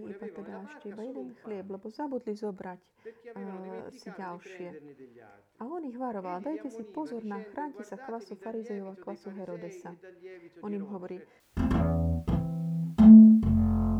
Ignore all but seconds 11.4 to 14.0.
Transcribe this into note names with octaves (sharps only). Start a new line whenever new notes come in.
C4 D#4
E2 C#4
E3 C4
A3 D#4
F1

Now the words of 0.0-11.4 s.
iba teda ešte iba jeden chlieb, lebo zabudli zobrať uh, si ďalšie. A on ich varoval, dajte si pozor na, chránte sa kvasu farizejov a kvasu Herodesa. On im hovorí,